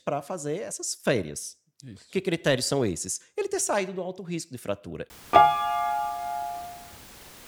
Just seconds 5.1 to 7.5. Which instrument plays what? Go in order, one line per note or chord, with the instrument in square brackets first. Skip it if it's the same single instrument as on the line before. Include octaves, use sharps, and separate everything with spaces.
[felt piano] F5 G#5 D6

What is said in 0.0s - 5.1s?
para fazer essas férias. Isso. Que critérios são esses? Ele ter saído do alto risco de fratura.